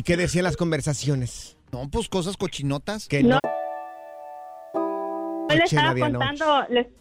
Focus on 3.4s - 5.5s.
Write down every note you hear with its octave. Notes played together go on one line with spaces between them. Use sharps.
D5 E5 F#5 A5
G3 E4 D#6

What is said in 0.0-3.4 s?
qué decían las conversaciones? No, pues cosas cochinotas. Que no